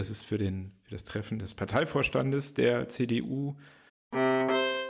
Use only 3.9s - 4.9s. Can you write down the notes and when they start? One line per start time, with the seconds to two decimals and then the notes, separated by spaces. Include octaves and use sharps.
4.14 C3
4.51 C5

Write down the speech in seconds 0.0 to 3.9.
Das ist für, den, für das Treffen des Parteivorstandes der CDU